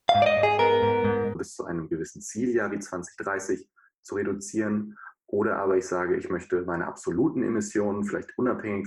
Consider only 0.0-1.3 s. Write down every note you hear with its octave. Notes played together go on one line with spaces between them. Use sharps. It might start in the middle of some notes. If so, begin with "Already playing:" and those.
F5
G#2
D5
D#5
G#2
G#4
B3 A#4
G#2
G#2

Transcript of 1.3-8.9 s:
bis zu einem gewissen Zieljahr wie 2030 zu reduzieren. Oder aber ich sage, ich möchte meine absoluten Emissionen vielleicht unabhängig